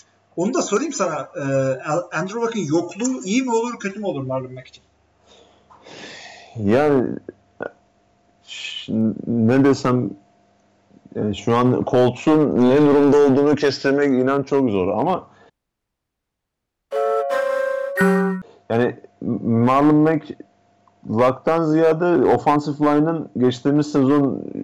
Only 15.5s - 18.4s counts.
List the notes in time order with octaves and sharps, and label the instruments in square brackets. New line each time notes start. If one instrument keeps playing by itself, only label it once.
[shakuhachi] A4 [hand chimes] C#5 F5
[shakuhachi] C5 [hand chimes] C#5
[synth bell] F#3 F#6 A#6 [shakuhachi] G4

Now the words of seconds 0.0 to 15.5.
Onu da sorayım sana. E, Andrew Luck'ın yokluğu iyi mi olur kötü mü olur Marlon Mack için? Yani ne desem yani şu an Colts'un ne durumda olduğunu kestirmek inan çok zor ama